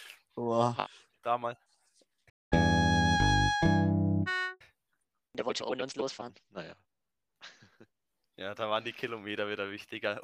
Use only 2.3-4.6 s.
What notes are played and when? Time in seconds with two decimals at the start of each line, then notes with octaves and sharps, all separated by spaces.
2.53 E2 G2 G#5
3.20 G1
3.63 G2 E3
4.27 F#4